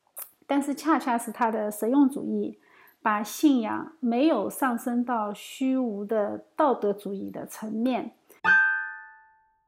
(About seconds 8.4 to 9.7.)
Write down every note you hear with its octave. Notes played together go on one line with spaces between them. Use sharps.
A5 D#6 F#6 G6 A6